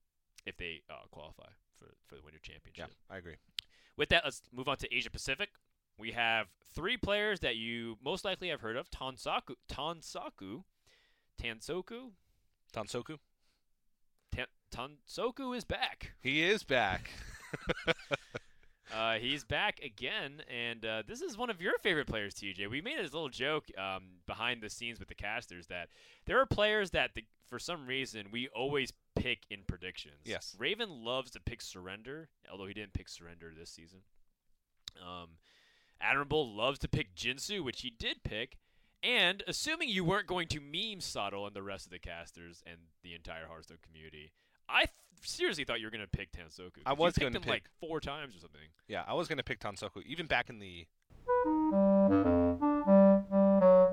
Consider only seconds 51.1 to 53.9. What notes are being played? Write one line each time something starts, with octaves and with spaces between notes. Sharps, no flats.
B4
D#4
G3
G2
F2
D4
G3
G3
F#3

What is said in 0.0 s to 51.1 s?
if they uh, qualify for for the Winter Championship. Yeah, I agree. With that, let's move on to Asia Pacific. We have three players that you most likely have heard of: Tansaku, Tansaku, Tansoku, Tansoku? Tan, Tansoku is back. He is back. Uh, he's back again, and uh, this is one of your favorite players, TJ. We made this little joke um, behind the scenes with the casters that there are players that, the, for some reason, we always pick in predictions. Yes. Raven loves to pick Surrender, although he didn't pick Surrender this season. Um, Admirable loves to pick Jinsu, which he did pick. And assuming you weren't going to meme Sottle and the rest of the casters and the entire Hearthstone community, I th- seriously thought you were going to pick Tansoku. I was picked him pick- like four times or something. Yeah, I was going to pick Tansoku even back in the